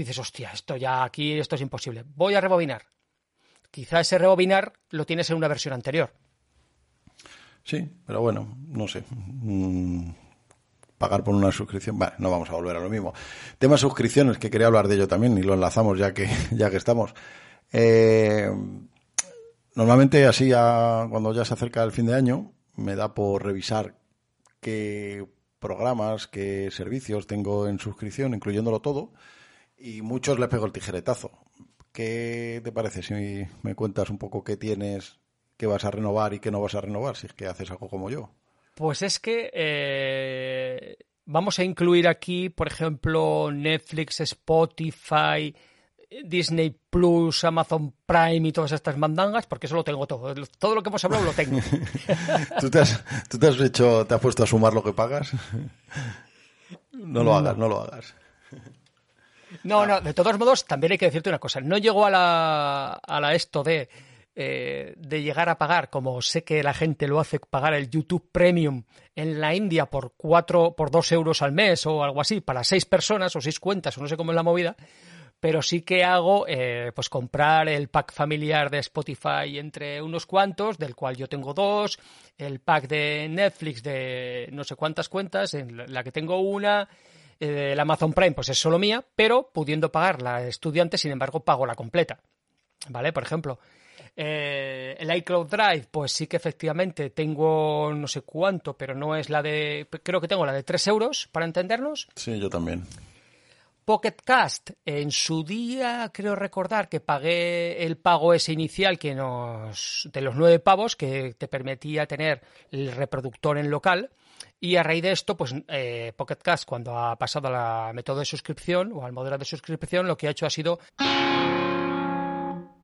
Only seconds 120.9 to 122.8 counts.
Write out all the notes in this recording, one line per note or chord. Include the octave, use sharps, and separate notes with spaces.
F3 C#4